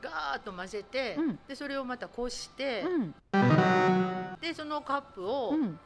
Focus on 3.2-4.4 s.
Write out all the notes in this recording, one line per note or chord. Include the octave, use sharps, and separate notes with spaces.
G3
B2
D#3
F#3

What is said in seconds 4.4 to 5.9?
でそのカップを、うん。